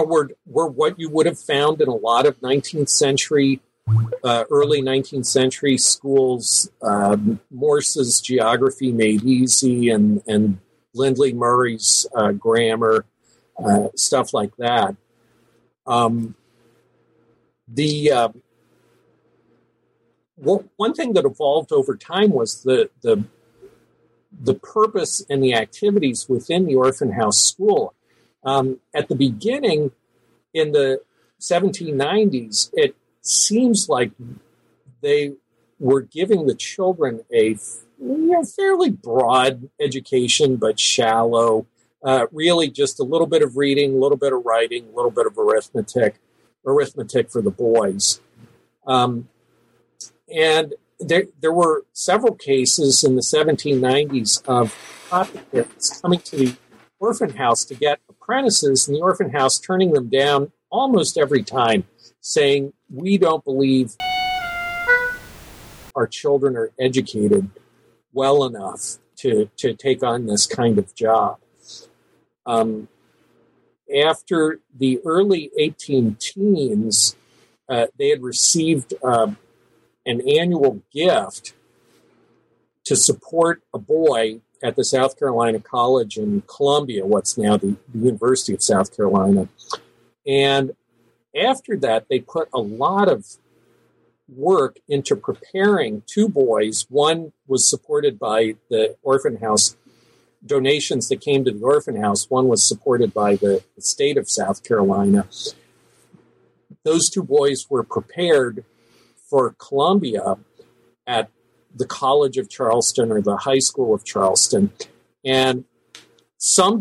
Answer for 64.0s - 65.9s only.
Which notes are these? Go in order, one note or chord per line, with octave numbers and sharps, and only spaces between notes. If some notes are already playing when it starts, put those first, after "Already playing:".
Already playing: F#5
F5
B4